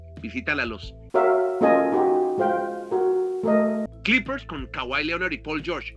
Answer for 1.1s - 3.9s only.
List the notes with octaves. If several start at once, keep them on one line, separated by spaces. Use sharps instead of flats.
F#4 A#4 C#5 E5 F5
A#3 C#4 F4 A4 D#5 G#5
D#4 F#4 G4
G#3 F4 C5 F5 G5
F#4 A#4
A3 A#4 D#5